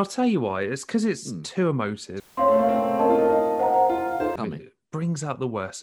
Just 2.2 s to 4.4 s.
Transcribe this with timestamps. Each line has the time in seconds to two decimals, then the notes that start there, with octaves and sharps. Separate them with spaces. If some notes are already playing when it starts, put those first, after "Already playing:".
2.37 C4 C#5 F5 C6
2.48 A3
2.59 A#3
2.69 C4
2.98 C#4 A#4 D#5 A5
3.09 F4
3.19 D#4
3.29 D#4
3.59 C5 F#5 A#5
3.89 F4
4.20 D#4 A4 C5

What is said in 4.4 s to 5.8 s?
Tell it brings out the worst